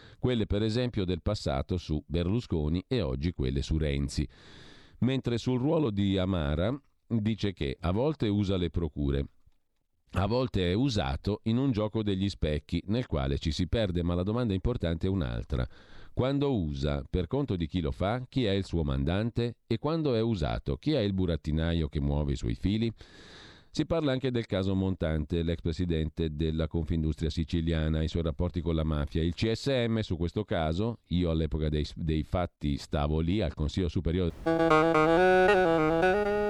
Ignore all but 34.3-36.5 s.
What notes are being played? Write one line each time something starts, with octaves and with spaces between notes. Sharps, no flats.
E3
E3
D#3
E3
D#3
E3
F#3
G#3
F#3
E3
D#3
E3
F#3
G#3
G#3